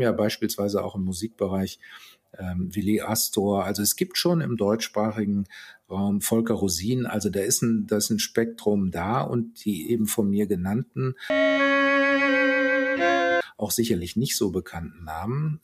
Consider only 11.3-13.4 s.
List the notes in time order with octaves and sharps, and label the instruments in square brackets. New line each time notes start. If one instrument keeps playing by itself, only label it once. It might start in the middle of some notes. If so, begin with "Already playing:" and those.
Already playing: [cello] C#4 [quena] D#5
[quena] C#5
C#5
C5
[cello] F4 [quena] C5
[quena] C#5
C5